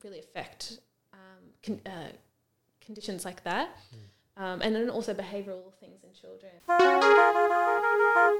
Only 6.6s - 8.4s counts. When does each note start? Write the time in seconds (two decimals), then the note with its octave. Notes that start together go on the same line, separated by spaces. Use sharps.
6.69 F4
6.79 C#4 F#4
7.01 G#4 A#4
7.17 F4
7.34 F4
7.50 F4
7.67 A#4
7.82 A#4
7.99 A#4
8.15 F4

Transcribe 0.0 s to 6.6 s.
really affect um, con- uh, conditions like that. Um, and then also behavioral things in children.